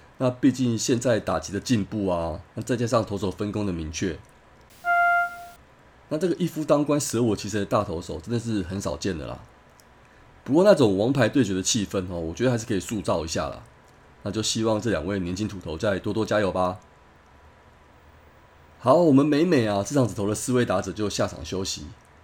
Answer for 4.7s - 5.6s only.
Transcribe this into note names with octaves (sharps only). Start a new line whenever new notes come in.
F5